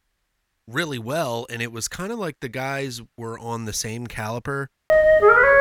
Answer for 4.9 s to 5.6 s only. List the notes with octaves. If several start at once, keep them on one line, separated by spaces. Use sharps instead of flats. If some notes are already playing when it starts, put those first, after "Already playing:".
Already playing: D#5
G#4
A#4
B4
C#5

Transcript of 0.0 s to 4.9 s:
really well, and it was kind of like the guys were on the same caliper